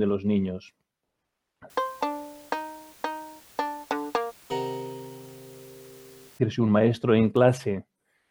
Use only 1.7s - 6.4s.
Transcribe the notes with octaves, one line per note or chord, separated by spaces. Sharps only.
C5
D4
D#4
D#4
D4
D3
A#3
C3 D#3 F#5 A#5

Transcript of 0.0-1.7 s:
de los niños. Es